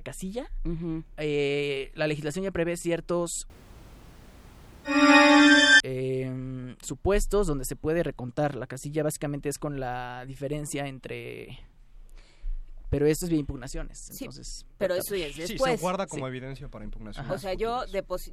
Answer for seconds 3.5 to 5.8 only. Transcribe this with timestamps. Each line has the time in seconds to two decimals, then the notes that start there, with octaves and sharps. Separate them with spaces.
4.84 C#4 D4 A#6 D#7
5.17 G6 A6